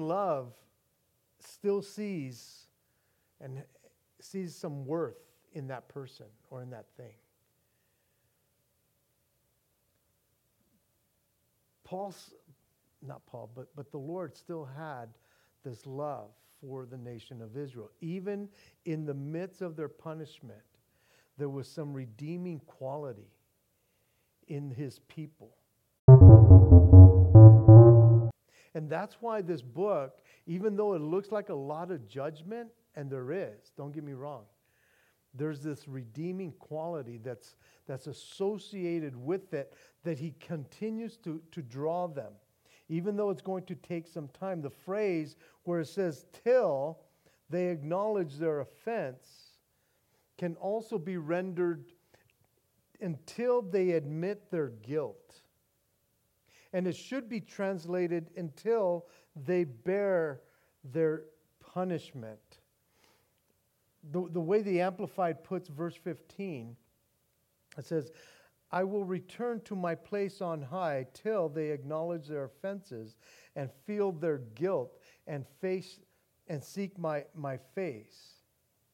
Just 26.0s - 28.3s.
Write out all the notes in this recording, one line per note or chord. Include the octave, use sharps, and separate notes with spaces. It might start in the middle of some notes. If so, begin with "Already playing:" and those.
C3
F#2
A2
F#2
F2
F#2
A2
A2
A#2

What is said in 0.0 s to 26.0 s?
love still sees and sees some worth in that person or in that thing. Paul's, not Paul, but, but the Lord still had this love for the nation of Israel. Even in the midst of their punishment, there was some redeeming quality in his people.